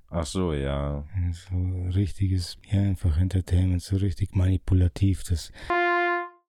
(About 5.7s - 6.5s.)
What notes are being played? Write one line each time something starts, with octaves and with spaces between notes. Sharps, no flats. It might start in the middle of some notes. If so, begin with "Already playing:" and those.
Already playing: F4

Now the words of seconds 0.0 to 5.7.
Ach so, ja. So richtiges, ja, einfach Entertainment, so richtig manipulativ, dass,